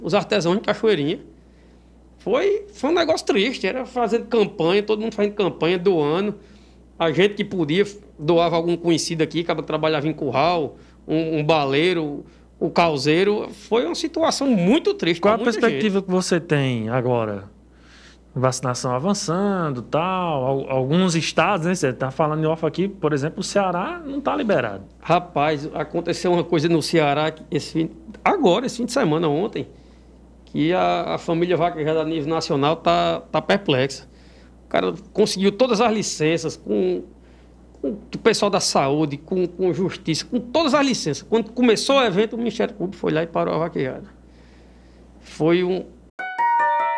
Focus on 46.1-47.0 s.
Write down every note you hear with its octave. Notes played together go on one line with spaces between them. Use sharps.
F#5
A#5
D5
E5